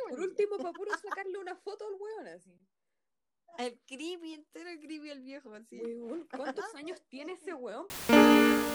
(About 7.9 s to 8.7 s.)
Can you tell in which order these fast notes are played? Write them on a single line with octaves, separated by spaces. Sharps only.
A#3 D4 G#4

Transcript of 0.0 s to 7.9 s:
Por último, para puro sacarle una foto al weón así. El creepy entero, el creepy el viejo, así. Weón, ¿cuántos años tiene ese weón?